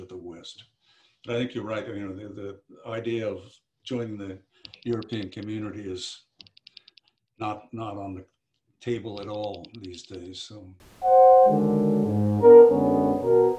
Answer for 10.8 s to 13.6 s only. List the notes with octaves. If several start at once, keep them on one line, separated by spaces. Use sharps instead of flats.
C5 F#5
D3 D#3 F#3 G#3
G#2
B3 D4 A#4
F#2 D3 G#3 B3 C#4
B2 A#4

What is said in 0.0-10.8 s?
the West. But I think you're right. You know, the, the idea of joining the European community is not, not on the table at all these days. So